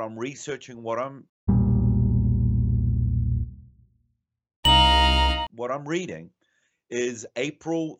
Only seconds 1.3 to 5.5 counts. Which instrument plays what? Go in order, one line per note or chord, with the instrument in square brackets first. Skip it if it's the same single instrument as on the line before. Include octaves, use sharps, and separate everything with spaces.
[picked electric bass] E1 B1 A#2 G3
[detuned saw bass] C2 [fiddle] D#4 F5 [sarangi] A#5 [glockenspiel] F#7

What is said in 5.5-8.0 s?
what I'm reading is April